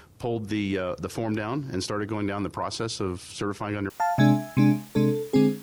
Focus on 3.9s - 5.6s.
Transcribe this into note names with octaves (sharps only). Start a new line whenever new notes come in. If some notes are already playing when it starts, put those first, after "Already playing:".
F5 A5
C3 G#3 D4 E5 G#5
C3 G#3 D4
C3 G#3 D4 A4
D3 G#3 C4 G#4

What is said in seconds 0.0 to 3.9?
pulled the uh, the form down and started going down the process of certifying under